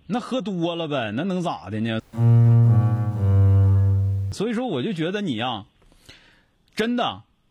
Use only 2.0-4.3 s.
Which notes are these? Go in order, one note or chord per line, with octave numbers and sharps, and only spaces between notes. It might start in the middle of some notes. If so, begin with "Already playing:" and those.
A#2
G#2
G2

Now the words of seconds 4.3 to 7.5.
所以说我就觉得你呀，真的，